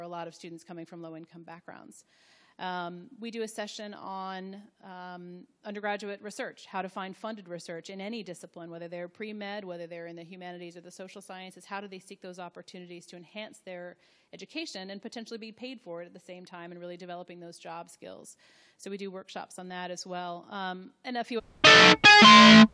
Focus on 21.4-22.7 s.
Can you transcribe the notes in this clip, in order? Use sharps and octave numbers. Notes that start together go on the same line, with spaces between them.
D#4 A4
G#4
A3 C6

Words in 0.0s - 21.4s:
a lot of students coming from low income backgrounds. Um, we do a session on um, undergraduate research, how to find funded research in any discipline, whether they're pre med, whether they're in the humanities or the social sciences. How do they seek those opportunities to enhance their education and potentially be paid for it at the same time and really developing those job skills? So we do workshops on that as well. Um, and a few